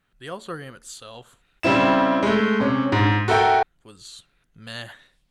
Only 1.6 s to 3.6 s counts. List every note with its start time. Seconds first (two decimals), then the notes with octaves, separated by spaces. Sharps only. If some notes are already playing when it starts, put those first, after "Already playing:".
1.63 C#3 G3 C4 E4 E7
2.23 G#3 A3
2.60 C3 C#4
2.92 G#2
3.28 F#4 A4 A#4 E5 G5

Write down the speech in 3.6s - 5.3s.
was meh.